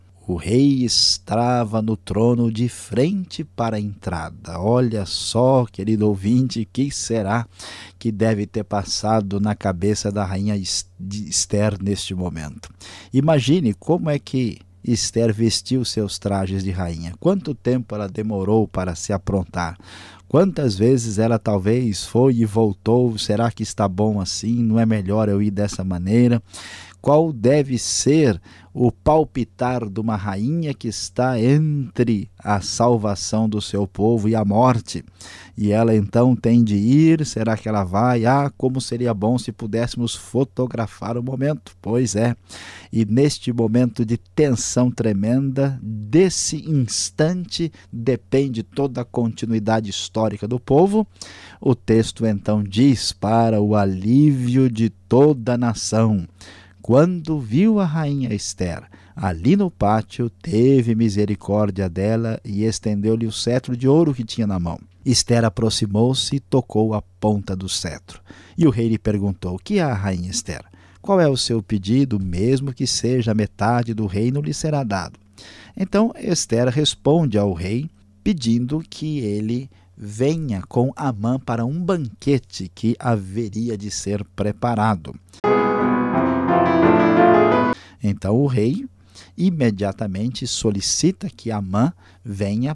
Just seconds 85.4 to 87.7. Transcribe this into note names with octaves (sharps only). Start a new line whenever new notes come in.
C2 B2 G#3 B3 G#4
C2 B2 G#3 B3
F2 C3 E3
F2 C3 E3 F4
E4
A1 A2 F3 A3 D4
E4
A1 A2 F3 A3 F4
G#4
B2 G#3 B4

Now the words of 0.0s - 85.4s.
O rei estava no trono de frente para a entrada. Olha só, querido ouvinte, que será que deve ter passado na cabeça da rainha Esther neste momento? Imagine como é que Esther vestiu seus trajes de rainha. Quanto tempo ela demorou para se aprontar? Quantas vezes ela talvez foi e voltou? Será que está bom assim? Não é melhor eu ir dessa maneira? Qual deve ser o palpitar de uma rainha que está entre a salvação do seu povo e a morte. E ela então tem de ir, será que ela vai? Ah, como seria bom se pudéssemos fotografar o momento. Pois é. E neste momento de tensão tremenda, desse instante depende toda a continuidade histórica do povo. O texto então diz: para o alívio de toda a nação quando viu a rainha Esther ali no pátio, teve misericórdia dela e estendeu-lhe o cetro de ouro que tinha na mão. Esther aproximou-se e tocou a ponta do cetro. E o rei lhe perguntou: Que há, rainha Esther? Qual é o seu pedido, mesmo que seja metade do reino lhe será dado? Então Esther responde ao rei, pedindo que ele venha com Amã para um banquete que haveria de ser preparado.